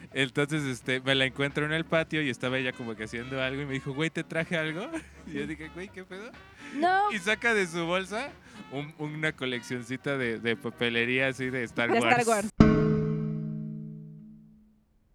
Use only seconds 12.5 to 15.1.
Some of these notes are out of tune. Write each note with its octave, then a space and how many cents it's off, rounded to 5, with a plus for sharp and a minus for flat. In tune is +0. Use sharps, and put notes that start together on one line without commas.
D#3 +0 A3 -40